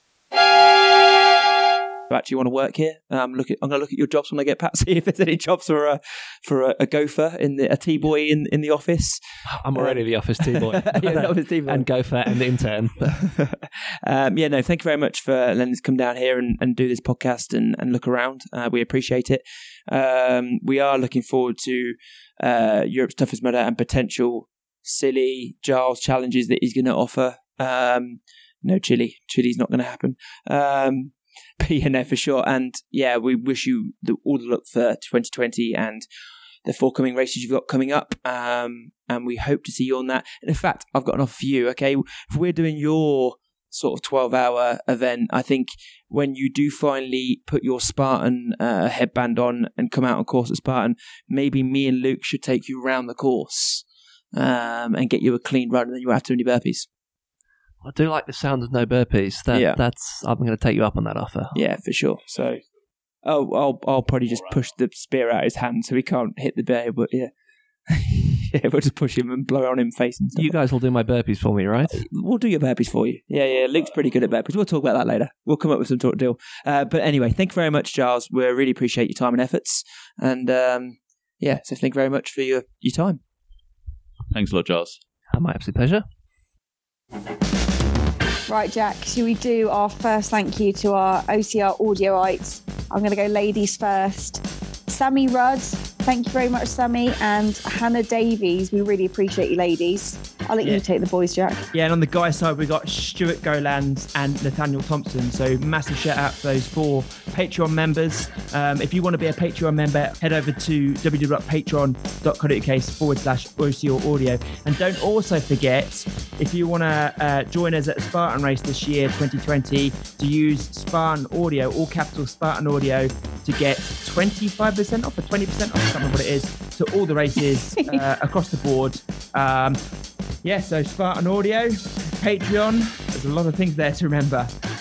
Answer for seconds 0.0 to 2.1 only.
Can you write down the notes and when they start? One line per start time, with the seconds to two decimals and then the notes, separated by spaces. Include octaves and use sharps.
0.34 G4 F5 G#5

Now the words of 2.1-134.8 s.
I actually want to work here. Um, look at, I'm going to look at your jobs when I get back. See if there's any jobs for a for a, a gopher in the, a tea boy in in the office. I'm already the office tea boy. yeah, office tea boy. and gopher and intern. um, yeah, no, thank you very much for letting us come down here and, and do this podcast and, and look around. Uh, we appreciate it. Um, we are looking forward to uh, Europe's Toughest Mudder and potential silly Giles challenges that he's going to offer. Um, no chili. Chili's not going to happen. Um, but for sure. And yeah, we wish you the, all the luck for 2020 and the forthcoming races you've got coming up. Um, and we hope to see you on that. And in fact, I've got an offer for you. Okay, if we're doing your sort of 12 hour event, I think when you do finally put your Spartan uh, headband on and come out on course at Spartan, maybe me and Luke should take you around the course um, and get you a clean run, and then you have to do any burpees. I do like the sound of no burpees. That, Yeah. That's. I'm going to take you up on that offer. Yeah, for sure. So, oh, I'll I'll probably just push the spear out of his hand so he can't hit the bear. But yeah, yeah, we'll just push him and blow on him face and stuff. You guys will do my burpees for me, right? We'll do your burpees for you. Yeah, yeah. Luke's pretty good at burpees. We'll talk about that later. We'll come up with some talk deal. Uh, but anyway, thank you very much, Giles. We really appreciate your time and efforts. And um, yeah, so thank you very much for your, your time. Thanks a lot, Giles. My absolute pleasure. Right, Jack, should we do our first thank you to our OCR audioites? I'm going to go ladies first. Sammy Rudd, thank you very much, Sammy, and Hannah Davies. We really appreciate you, ladies. I'll let Yeah. you take the boys, Jack. Yeah, and on the guy side, we've got Stuart Golands and Nathaniel Thompson. So massive shout out to those four Patreon members. Um, if you want to be a Patreon member, head over to www.patreon.co.uk forward slash OCR audio. And don't also forget, if you want to uh, join us at Spartan Race this year, 2020, to use Spartan Audio, all capital Spartan Audio, to get 25% off or 20% off, I can't remember what it is, to all the races uh, across the board. Um, yeah, so Spartan Audio, Patreon. There's a lot of things there to remember.